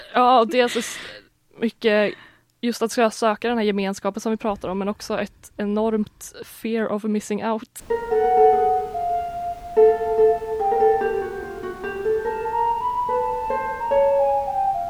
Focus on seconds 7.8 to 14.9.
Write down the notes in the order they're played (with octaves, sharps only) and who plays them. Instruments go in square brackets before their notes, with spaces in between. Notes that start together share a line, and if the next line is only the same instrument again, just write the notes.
[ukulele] A#4
[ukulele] A4 [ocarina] F#5
[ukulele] A#4
A4
G#4
[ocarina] F5
[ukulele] A4 [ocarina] F5
[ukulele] A4
[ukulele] G#4 [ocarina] G5
[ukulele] A#4
A4
G4
F#4
F4
F#4
G4
A4
[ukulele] A#4 [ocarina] A5
[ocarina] A#5
B5
[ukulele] B4 [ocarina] A5
[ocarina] A5
[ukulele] C5
[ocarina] A#5
[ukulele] C#5 [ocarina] A5
[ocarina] G#5
G5
F5